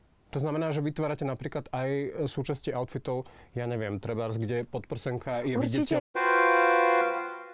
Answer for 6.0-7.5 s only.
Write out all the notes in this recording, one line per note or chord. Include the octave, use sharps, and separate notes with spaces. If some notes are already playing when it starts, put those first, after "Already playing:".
F4 F#4 B4 C5 F5 G5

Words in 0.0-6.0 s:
To znamená, že vytvárate napríklad aj súčasti outfitov, ja neviem, trebárs, kde podprsenka je určitě